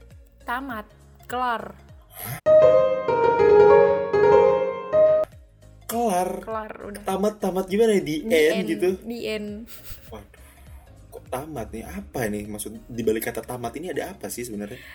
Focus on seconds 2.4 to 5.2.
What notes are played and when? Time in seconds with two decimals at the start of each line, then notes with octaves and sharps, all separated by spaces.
2.46 D#5
2.62 C5
3.08 A#4
3.24 A#4
3.39 G#4
3.49 G#4
3.60 A#4
3.70 C#5
4.13 G#4
4.23 A#4
4.32 C5
4.93 D#5